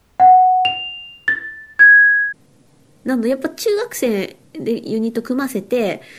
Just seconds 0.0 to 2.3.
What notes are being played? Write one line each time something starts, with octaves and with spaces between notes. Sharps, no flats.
F#5
F7
A6
G#6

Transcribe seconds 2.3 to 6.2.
なので、やっぱ中学生でユニット組ませて、